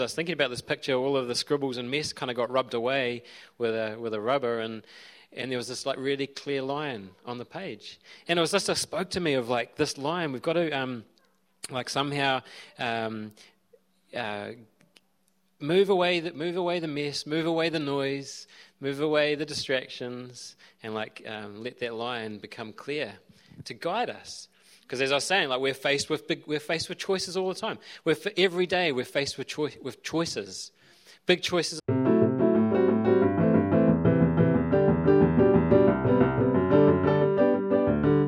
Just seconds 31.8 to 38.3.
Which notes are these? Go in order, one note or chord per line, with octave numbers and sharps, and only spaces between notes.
C3
F#3 A3 E4
C3
F#3 A3 E4
A2
G3 C4 F#4
A2
G3 C4 F#4
G2
E3 A3 C4
G2
E3 A3 C4
E2
C3 E3
E2
C3 E3
E2
D3 G3 D4 G4
E2
D3 G3 D4 G4
E2
B2 G3 D4 G4
E2
B2 G3 D4 G4
C2
C3 G3 B3
C2
C3 G3 B3
F#2
D3 G3 D4 A4
F#2
D3 G3 D4 A4
G3
B3 D4 G4 D5
G3
B3 D4 G4 D5
D2
D3 G3